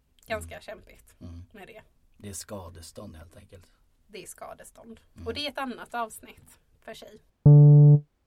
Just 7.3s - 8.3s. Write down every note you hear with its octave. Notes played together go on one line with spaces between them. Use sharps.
D3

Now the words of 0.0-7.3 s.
ganska kämpigt Mm. med det. Det är skadestånd helt enkelt. Det är skadestånd. Mm. Och det är ett annat avsnitt för sig.